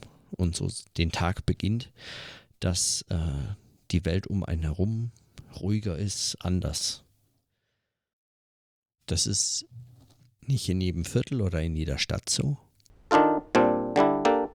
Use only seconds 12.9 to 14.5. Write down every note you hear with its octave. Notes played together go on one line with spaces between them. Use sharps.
D#3 D4 D#4 F4 A4
A#2 G3 C4 D4
D3 G3 D4 E4
A#3 D4 G4 A4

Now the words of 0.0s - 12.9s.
und so den Tag beginnt, dass äh, die Welt um einen herum ruhiger ist, anders. Das ist nicht in jedem Viertel oder in jeder Stadt so,